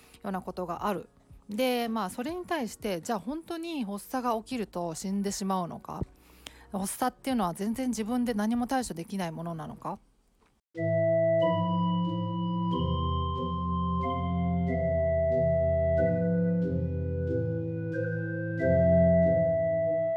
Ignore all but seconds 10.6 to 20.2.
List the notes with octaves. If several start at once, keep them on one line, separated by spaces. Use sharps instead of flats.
A2 E3 E5
G#2 F3 B5
A2 F3
E2 C3 E3 C6
E2 C3 F3
F2 C3 F3 F5
E2 C3 E3 E5
E2 C3 E3
G#2 F3 B4
F2 C3 E3
A2 E3
A2 E3 C5
F2 C3 F3 E5
G#2 E3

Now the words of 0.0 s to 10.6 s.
うなことがある。でまあそれに対してじゃあ本当に発作が起きると死んでしまうのか？発作っていうのは全然自分で何も対処できないものなのか？